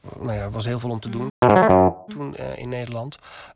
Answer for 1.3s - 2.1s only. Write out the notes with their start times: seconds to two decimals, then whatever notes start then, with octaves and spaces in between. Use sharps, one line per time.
1.42 B2
1.49 G#2
1.56 F#3
1.62 A3
1.69 F#2